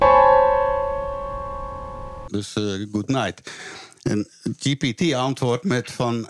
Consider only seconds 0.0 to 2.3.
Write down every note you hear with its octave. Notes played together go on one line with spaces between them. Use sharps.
C5 C#5 G#5 A5 B5 C#6